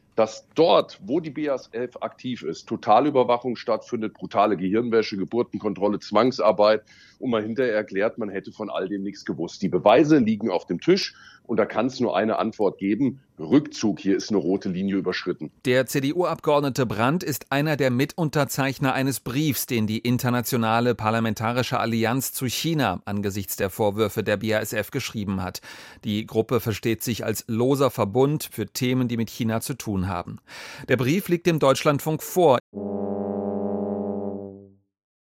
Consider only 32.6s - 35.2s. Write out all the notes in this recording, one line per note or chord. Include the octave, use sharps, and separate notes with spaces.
G2 G#3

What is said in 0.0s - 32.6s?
dass dort, wo die BASF aktiv ist, Totalüberwachung stattfindet, brutale Gehirnwäsche, Geburtenkontrolle, Zwangsarbeit und man hinterher erklärt, man hätte von all dem nichts gewusst. Die Beweise liegen auf dem Tisch und da kann es nur eine Antwort geben. Rückzug. Hier ist eine rote Linie überschritten. Der CDU-Abgeordnete Brandt ist einer der Mitunterzeichner eines Briefs, den die Internationale Parlamentarische Allianz zu China angesichts der Vorwürfe der BASF geschrieben hat. Die Gruppe versteht sich als loser Verbund für Themen, die mit China zu tun haben. Der Brief liegt dem Deutschlandfunk vor.